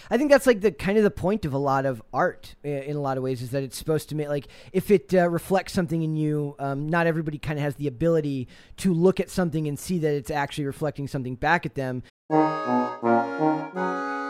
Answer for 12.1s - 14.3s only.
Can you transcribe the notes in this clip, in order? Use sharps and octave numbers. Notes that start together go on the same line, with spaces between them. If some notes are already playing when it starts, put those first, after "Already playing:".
D#3 D#4 G#4 C#5
B2
A#2 C#4 F4 A#4
D#3
F#3 C#4 G#4 B4 F#5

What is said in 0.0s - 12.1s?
I think that's like the kind of the point of a lot of art in a lot of ways is that it's supposed to make like if it uh, reflects something in you. Um, not everybody kind of has the ability to look at something and see that it's actually reflecting something back at them.